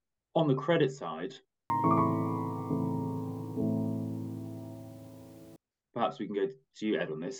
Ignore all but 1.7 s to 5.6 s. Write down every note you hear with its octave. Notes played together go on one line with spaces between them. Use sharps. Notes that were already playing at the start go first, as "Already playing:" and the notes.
Already playing: A2 C4 A#5 C6
A2 E3 A3 C4 C#6
D6
B5 C#6
A2 E3 A3 C4
A2 E3 A3 C4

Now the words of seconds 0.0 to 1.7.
on the credit side,